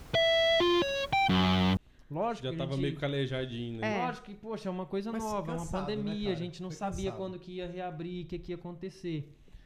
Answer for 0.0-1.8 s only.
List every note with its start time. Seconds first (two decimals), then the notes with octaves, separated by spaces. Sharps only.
0.15 E5
0.60 F4
0.82 C#5
1.13 G5
1.29 F#2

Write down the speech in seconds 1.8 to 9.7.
Lógico Já que a tava gente- meio calejadinho, né? É. Lógico que, poxa, é uma coisa Mas nova, é uma né, pandemia, cara? a gente não Foi sabia cansado. quando que ia reabrir, o que, que ia acontecer.